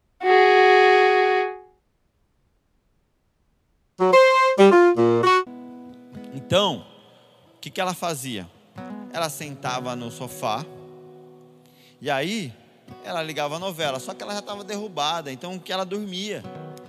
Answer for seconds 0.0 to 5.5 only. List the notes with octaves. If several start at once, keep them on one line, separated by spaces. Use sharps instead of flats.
F#4 G#4
F#3
C5
G3
F4
A#2
F#4